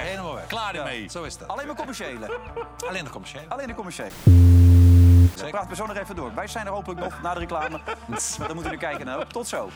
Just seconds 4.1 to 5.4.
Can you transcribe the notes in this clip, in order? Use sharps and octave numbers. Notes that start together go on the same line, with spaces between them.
F2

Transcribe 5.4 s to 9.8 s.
Zeker. Praat zo nog even door. Wij zijn er hopelijk nog na de reclame. Dan moeten we kijken naar. Tot zo.